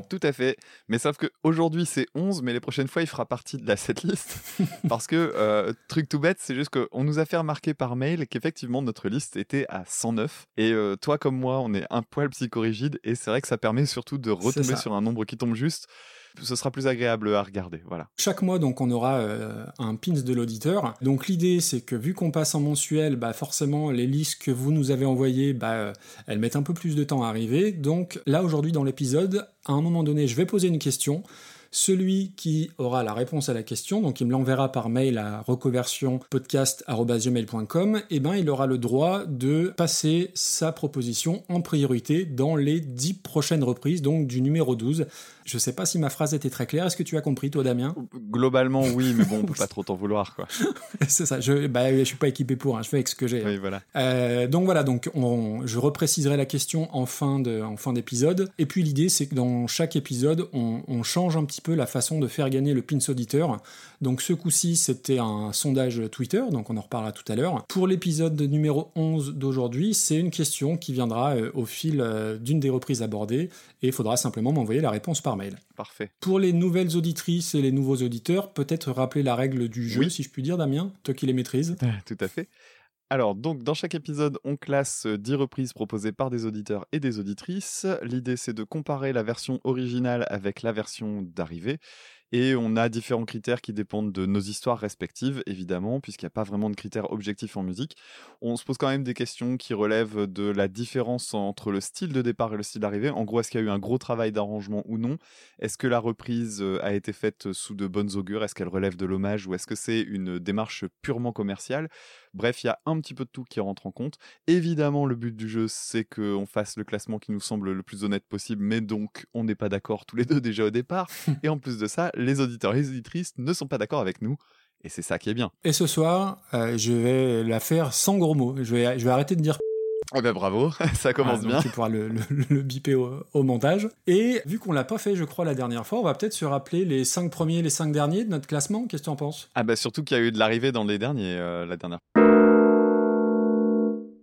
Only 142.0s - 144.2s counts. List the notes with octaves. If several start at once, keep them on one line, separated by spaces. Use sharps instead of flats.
A3 D4 F#4 A#4 B4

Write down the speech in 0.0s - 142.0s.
Tout à fait. Mais sauf que aujourd'hui c'est 11, mais les prochaines fois il fera partie de la setlist. parce que, euh, truc tout bête, c'est juste qu'on nous a fait remarquer par mail qu'effectivement notre liste était à 109. Et euh, toi comme moi, on est un poil psychorigide et c'est vrai que ça permet surtout de retomber sur un nombre qui tombe juste. Ce sera plus agréable à regarder, voilà. Chaque mois, donc, on aura euh, un pins de l'auditeur. Donc, l'idée, c'est que vu qu'on passe en mensuel, bah, forcément, les listes que vous nous avez envoyées, bah, euh, elles mettent un peu plus de temps à arriver. Donc, là, aujourd'hui, dans l'épisode, à un moment donné, je vais poser une question. Celui qui aura la réponse à la question, donc il me l'enverra par mail à recoversionpodcast.com, et ben il aura le droit de passer sa proposition en priorité dans les 10 prochaines reprises, donc du numéro 12. Je sais pas si ma phrase était très claire, est-ce que tu as compris toi Damien Globalement, oui, mais bon, on peut pas trop t'en vouloir, quoi. C'est ça, je, bah, je suis pas équipé pour, hein, je fais avec ce que j'ai. Oui, voilà. Euh, donc voilà, donc on, je repréciserai la question en fin de, en fin d'épisode. Et puis l'idée, c'est que dans chaque épisode, on, on change un petit peu la façon de faire gagner le pins auditeur. Donc ce coup-ci, c'était un sondage Twitter, donc on en reparlera tout à l'heure. Pour l'épisode numéro 11 d'aujourd'hui, c'est une question qui viendra euh, au fil euh, d'une des reprises abordées, et il faudra simplement m'envoyer la réponse par mail. Parfait. Pour les nouvelles auditrices et les nouveaux auditeurs, peut-être rappeler la règle du jeu, Oui. si je puis dire, Damien, toi qui les maîtrises. Tout à fait. Alors, donc, dans chaque épisode, on classe euh, 10 reprises proposées par des auditeurs et des auditrices. L'idée, c'est de comparer la version originale avec la version d'arrivée. Et on a différents critères qui dépendent de nos histoires respectives, évidemment, puisqu'il n'y a pas vraiment de critères objectifs en musique. On se pose quand même des questions qui relèvent de la différence entre le style de départ et le style d'arrivée. En gros, est-ce qu'il y a eu un gros travail d'arrangement ou non? Est-ce que la reprise euh, a été faite sous de bonnes augures? Est-ce qu'elle relève de l'hommage ou est-ce que c'est une démarche purement commerciale? Bref, il y a un petit peu de tout qui rentre en compte. Évidemment, le but du jeu, c'est qu'on fasse le classement qui nous semble le plus honnête possible, mais donc on n'est pas d'accord tous les deux déjà au départ. et en plus de ça, les auditeurs et les auditrices ne sont pas d'accord avec nous. Et c'est ça qui est bien. Et ce soir, euh, je vais la faire sans gros mots. Je vais, je vais arrêter de dire Eh ben bravo, ça commence donc bien. Tu pourras le, le, le biper au, au montage. Et vu qu'on l'a pas fait, je crois, la dernière fois, on va peut-être se rappeler les 5 premiers, les 5 derniers de notre classement. Qu'est-ce que tu en penses? Ah bah surtout qu'il y a eu de l'arrivée dans les derniers euh, la dernière